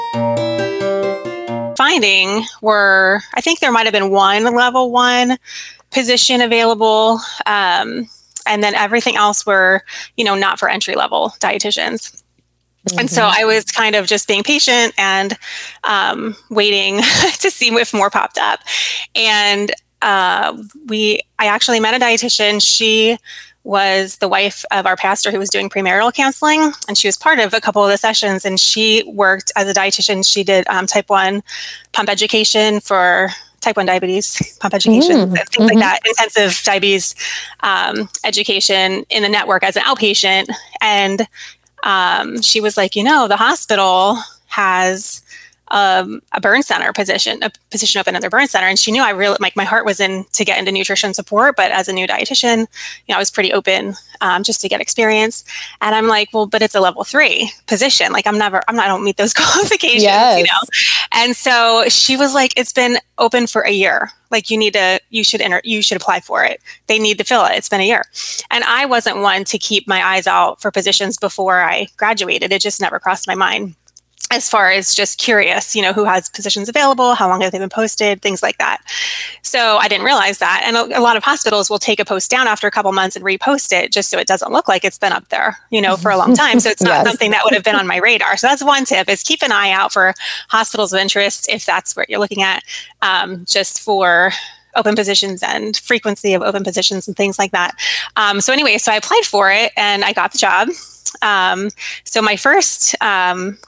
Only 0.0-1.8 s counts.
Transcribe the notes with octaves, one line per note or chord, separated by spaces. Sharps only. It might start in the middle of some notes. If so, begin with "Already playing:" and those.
Already playing: A#4
A#2
E4
G4
G3
C5
F4
A#2